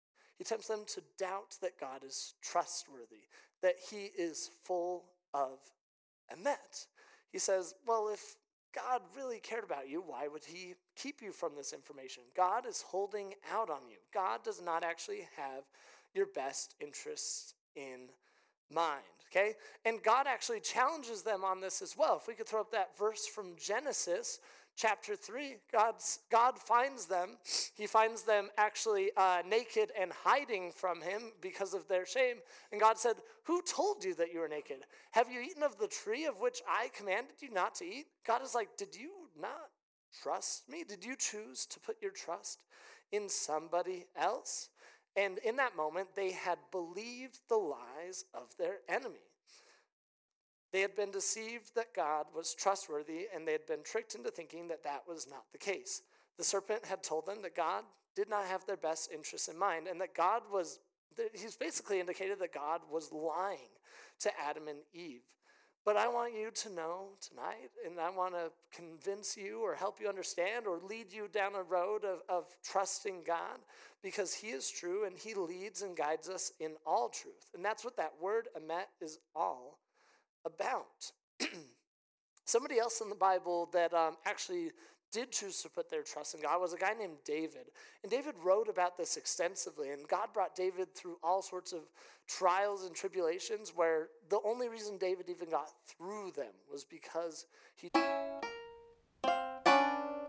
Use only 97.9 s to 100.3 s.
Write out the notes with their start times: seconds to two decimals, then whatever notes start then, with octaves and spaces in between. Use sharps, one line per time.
97.94 C#4 E4 E5 G#5
98.43 A#4
99.24 C4 F5
99.66 C#4 D4 B4 D5 F#5